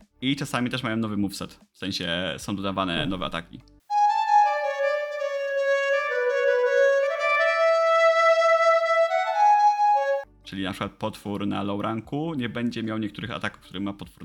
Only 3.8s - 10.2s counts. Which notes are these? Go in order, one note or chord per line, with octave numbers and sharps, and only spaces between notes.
G#5
A5
G#5
D5
C#5
D5
D5
C#5
C#5
D5
B4
C#5
B4
C#5
D5
E5
D5
E5
E5
F#5
A5
G#5
G#5
G#5
C#5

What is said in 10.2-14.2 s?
Czyli na przykład potwór na low ranku nie będzie miał niektórych ataków, które ma potwór